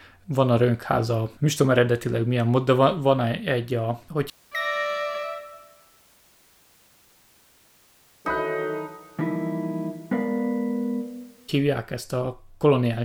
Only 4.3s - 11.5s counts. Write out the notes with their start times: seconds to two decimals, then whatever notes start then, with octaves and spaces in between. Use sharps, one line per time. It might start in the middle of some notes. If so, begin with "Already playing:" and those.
4.55 D5 E5 A#6
8.26 D#3 E3 F#3 D#4 A4 E5 B5 F#6
9.19 E3 F3 G3 A#3 D#4 E4
10.11 G#3 B3 A#4 B4 D5 F5